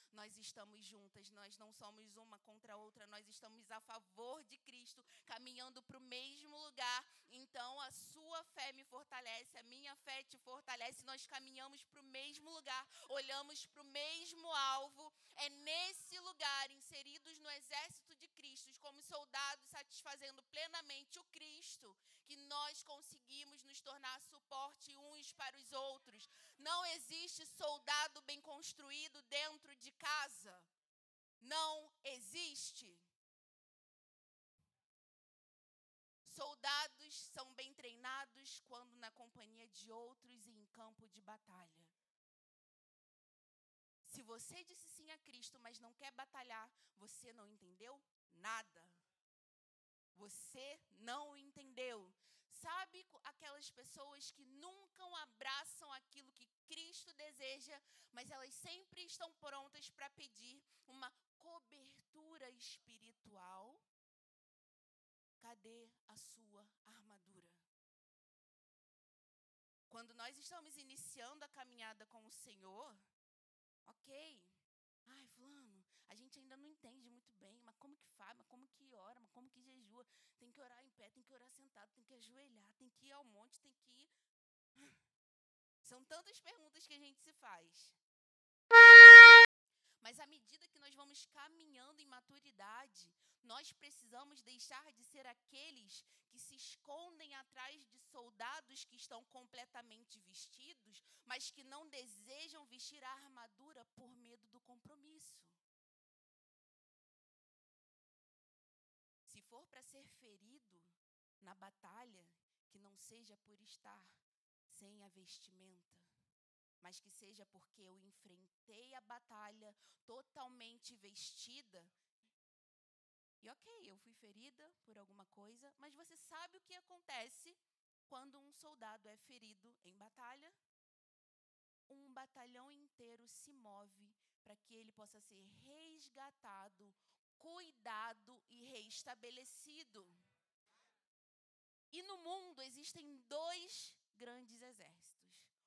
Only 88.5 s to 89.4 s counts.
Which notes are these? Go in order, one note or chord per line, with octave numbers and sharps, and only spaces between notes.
A#4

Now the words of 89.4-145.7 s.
Mas à medida que nós vamos caminhando em maturidade, nós precisamos deixar de ser aqueles que se escondem atrás de soldados que estão completamente vestidos, mas que não desejam vestir a armadura por medo do compromisso. Se for para ser ferido na batalha, que não seja por estar sem a vestimenta, mas que seja porque eu enfrentei a batalha totalmente vestida. E ok, eu fui ferida por alguma coisa, mas você sabe o que acontece quando um soldado é ferido em batalha? Um batalhão inteiro se move para que ele possa ser resgatado cuidado e reestabelecido. E no mundo existem dois grandes exércitos.